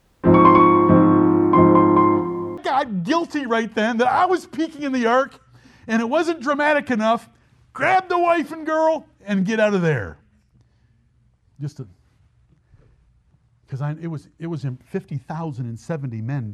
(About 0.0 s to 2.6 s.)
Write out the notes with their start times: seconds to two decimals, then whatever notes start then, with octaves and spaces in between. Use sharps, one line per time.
0.24 G#2 F3 C4
0.34 C#6
0.45 C6
0.55 C#6
0.89 G#2 F3 C4
1.53 G#2 F3 C4 C6
1.75 C6
1.96 C6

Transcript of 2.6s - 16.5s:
got guilty right then that I was peeking in the Ark and it wasn't dramatic enough. Grab the wife and girl and get out of there. Just because it was it was 50,070 men